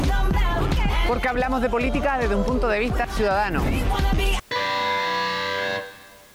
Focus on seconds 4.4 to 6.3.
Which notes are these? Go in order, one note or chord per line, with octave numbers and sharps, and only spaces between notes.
B4 D5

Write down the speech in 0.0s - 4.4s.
Porque hablamos de política desde un punto de vista ciudadano.